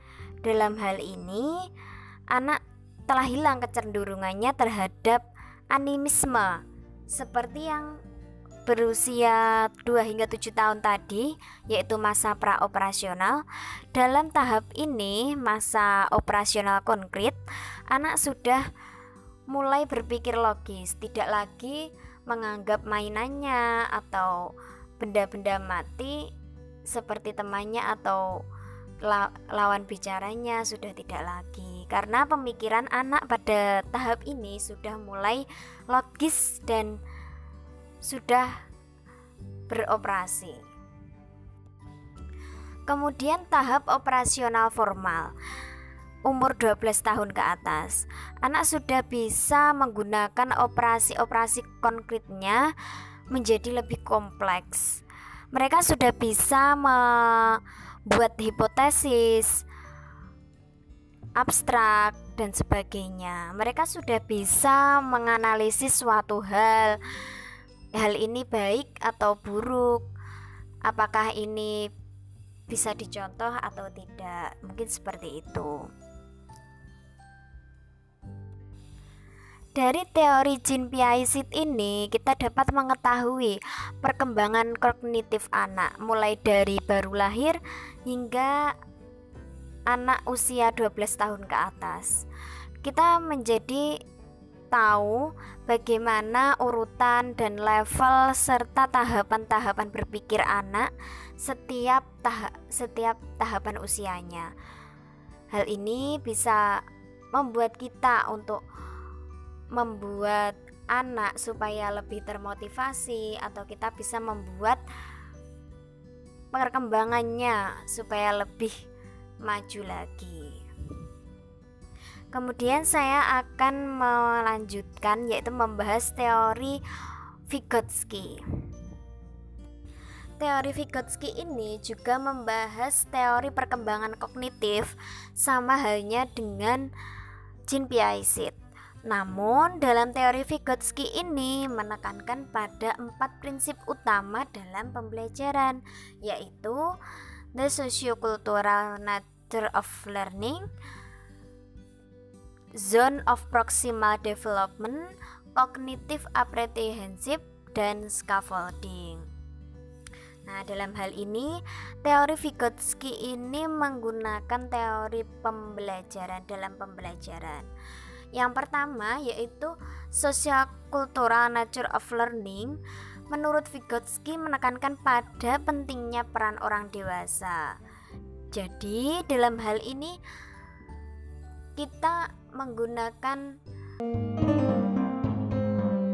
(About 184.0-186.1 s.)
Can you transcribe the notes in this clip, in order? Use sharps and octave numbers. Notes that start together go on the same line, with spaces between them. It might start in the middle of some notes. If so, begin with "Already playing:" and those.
Already playing: A#3
G#2
G#2 D#4
D4
C4
G3 A#3
C4
G#2
G#2 C4
G3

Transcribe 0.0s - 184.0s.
Dalam hal ini, anak telah hilang kecenderungannya terhadap animisme seperti yang berusia 2 hingga 7 tahun tadi yaitu masa praoperasional. Dalam tahap ini masa operasional konkret anak sudah mulai berpikir logis tidak lagi menganggap mainannya atau benda-benda mati seperti temannya atau lawan bicaranya sudah tidak lagi karena pemikiran anak pada tahap ini sudah mulai logis dan sudah beroperasi. Kemudian tahap operasional formal. Umur 12 tahun ke atas, anak sudah bisa menggunakan operasi-operasi konkretnya menjadi lebih kompleks mereka sudah bisa membuat hipotesis abstrak dan sebagainya. Mereka sudah bisa menganalisis suatu hal. Hal ini baik atau buruk? Apakah ini bisa dicontoh atau tidak? Mungkin seperti itu. Dari teori Jin Piaget ini, kita dapat mengetahui perkembangan kognitif anak mulai dari baru lahir hingga anak usia 12 tahun ke atas. Kita menjadi tahu bagaimana urutan dan level serta tahapan-tahapan berpikir anak setiap tahap setiap tahapan usianya. Hal ini bisa membuat kita untuk membuat anak supaya lebih termotivasi atau kita bisa membuat perkembangannya supaya lebih maju lagi. Kemudian saya akan melanjutkan yaitu membahas teori Vygotsky. Teori Vygotsky ini juga membahas teori perkembangan kognitif sama halnya dengan Jean Piaget. Namun, dalam teori Vygotsky ini menekankan pada empat prinsip utama dalam pembelajaran, yaitu the sociocultural nature of learning, zone of proximal development, cognitive apprehensive, dan scaffolding. Nah, dalam hal ini, teori Vygotsky ini menggunakan teori pembelajaran dalam pembelajaran. Yang pertama yaitu social cultural nature of learning. Menurut Vygotsky menekankan pada pentingnya peran orang dewasa. Jadi, dalam hal ini kita menggunakan